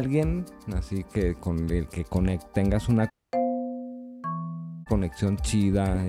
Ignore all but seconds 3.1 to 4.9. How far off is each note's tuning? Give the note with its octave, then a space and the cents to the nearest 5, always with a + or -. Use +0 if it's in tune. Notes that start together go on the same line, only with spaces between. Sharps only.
B3 +0 C5 +0 F5 +0
E3 +0 C#6 +0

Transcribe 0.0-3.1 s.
alguien, así que con el que tengas una